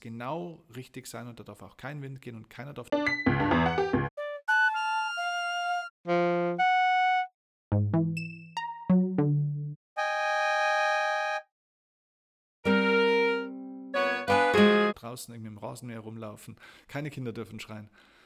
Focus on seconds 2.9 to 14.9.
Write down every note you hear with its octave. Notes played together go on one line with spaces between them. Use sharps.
D4
B6
C#2
G2
E2
F#5
G4
C#2
D5
A5 F#6
F6
F5
F3
F#5
G#2
E3
E7
A#5
F#3
D3
D#5 G5 G#5
G3 C4 A#4
A#2 B3 C#5
B3 D4 B4 F5 G5 G#5
F3 G#3 F#4 G#4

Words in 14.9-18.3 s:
draußen irgendwie im Rasenmäher rumlaufen, keine Kinder dürfen schreien.